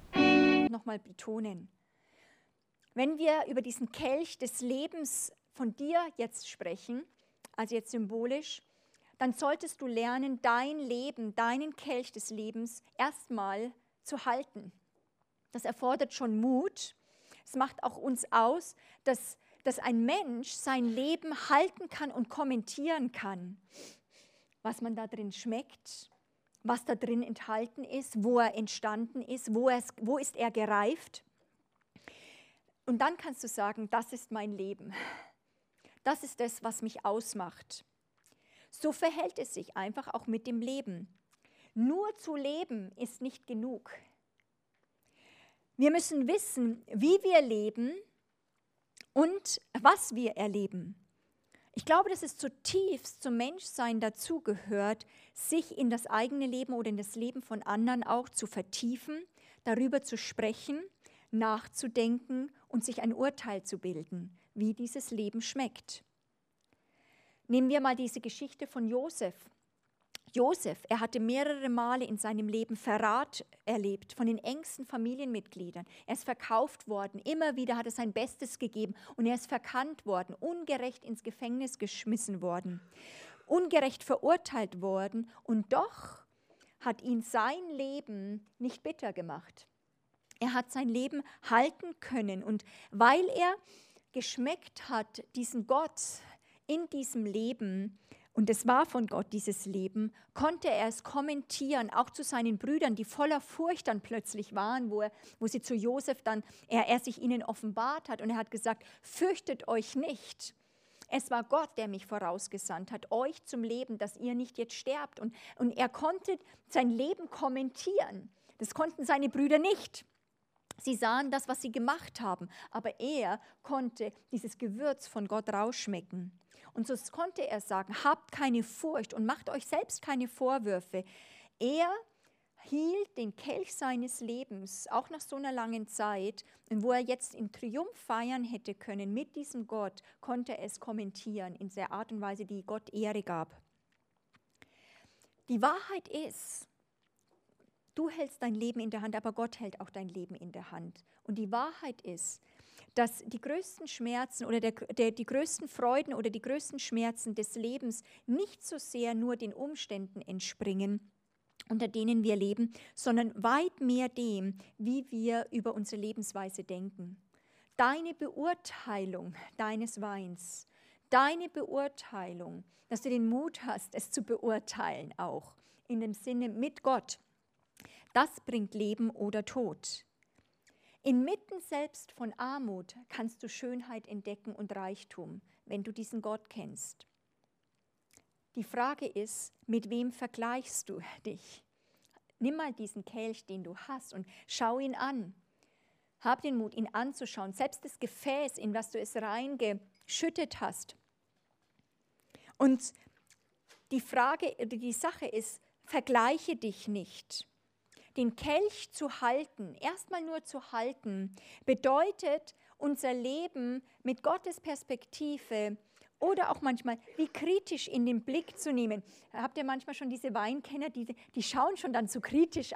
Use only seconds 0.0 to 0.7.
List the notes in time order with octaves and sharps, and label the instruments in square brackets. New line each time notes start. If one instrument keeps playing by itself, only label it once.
[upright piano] F#3 A#3 D4 [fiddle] F#4